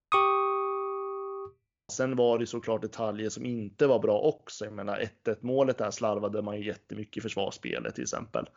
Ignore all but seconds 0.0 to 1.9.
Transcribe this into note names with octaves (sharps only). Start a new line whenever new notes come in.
G4 C#6 D#6